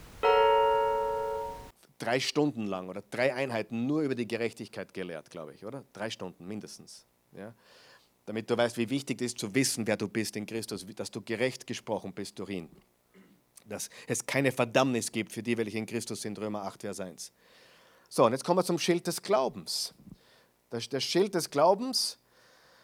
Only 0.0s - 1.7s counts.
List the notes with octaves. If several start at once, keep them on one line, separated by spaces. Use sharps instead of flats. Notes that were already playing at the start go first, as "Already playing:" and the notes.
A4 A#4 C#5 F#5 A#5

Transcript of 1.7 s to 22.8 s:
drei Stunden lang oder drei Einheiten nur über die Gerechtigkeit gelehrt, glaube ich, oder? Drei Stunden mindestens. Ja? Damit du weißt, wie wichtig es ist zu wissen, wer du bist in Christus, dass du gerecht gesprochen bist durch ihn. Dass es keine Verdammnis gibt für die, welche in Christus sind, Römer 8, Vers 1. So, und jetzt kommen wir zum Schild des Glaubens. Das, das Schild des Glaubens äh,